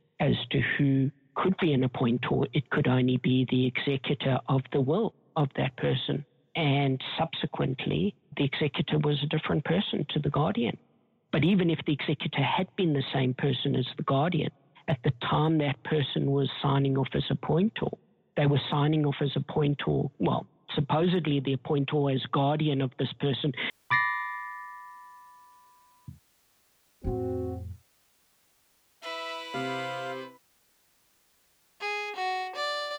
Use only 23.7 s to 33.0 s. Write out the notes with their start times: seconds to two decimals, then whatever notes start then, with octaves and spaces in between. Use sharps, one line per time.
23.90 B5 D6 A6 A#6 C7
27.04 F2 A2 C4 F#4
29.02 E4 B4 E5
29.54 C3 C5 F5
31.80 G#4
32.16 F#4
32.55 D5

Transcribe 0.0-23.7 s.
as to who could be an appointor. It could only be the executor of the will of that person. And subsequently, the executor was a different person to the guardian. But even if the executor had been the same person as the guardian, at the time that person was signing off as appointor, they were signing off as appointor, well, supposedly the appointor as guardian of this person